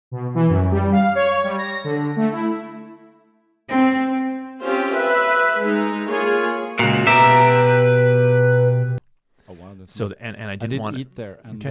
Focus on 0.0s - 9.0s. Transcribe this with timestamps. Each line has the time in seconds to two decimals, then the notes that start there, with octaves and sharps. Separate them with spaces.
0.11 B2
0.35 E3
0.49 F#2
0.71 G3
0.92 F5
1.15 C#5
1.44 G3
1.58 A#6
1.84 D3
2.16 A3
2.32 E4
3.69 C4
4.61 C4 C#4 F4 G4 C5
4.92 B4 E5
5.59 G#3 D#4
6.09 A#3 F4 G#4 C#5
6.79 C#2 A#2 F#4
7.07 B2 G4 B4 E5 A#5